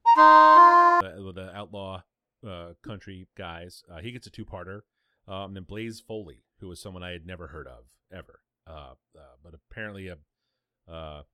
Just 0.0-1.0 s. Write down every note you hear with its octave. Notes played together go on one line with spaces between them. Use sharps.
A#5
D#4 C6
F4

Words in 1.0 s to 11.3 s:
of the the outlaw uh, country guys. Uh, he gets a two-parter. Um, then Blaze Foley, who was someone I had never heard of ever, uh, uh, but apparently a uh,